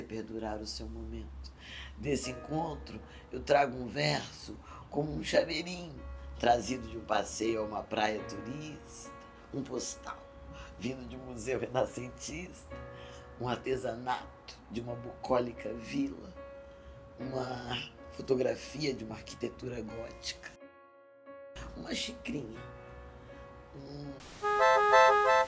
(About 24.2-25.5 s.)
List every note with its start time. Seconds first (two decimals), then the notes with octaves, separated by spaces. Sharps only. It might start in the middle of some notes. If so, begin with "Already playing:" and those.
24.43 G#4
24.59 C5 E5 A5
24.76 G#4
24.92 C5 E5 A5
25.09 G#4
25.25 C5 E5 A5